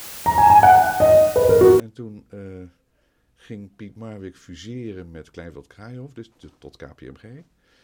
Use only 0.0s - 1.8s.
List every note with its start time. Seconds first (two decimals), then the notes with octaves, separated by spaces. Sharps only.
0.26 A#5
0.38 G#5
0.50 G#5
0.63 F#5
1.00 D#5
1.36 B4
1.49 A#4
1.61 F#4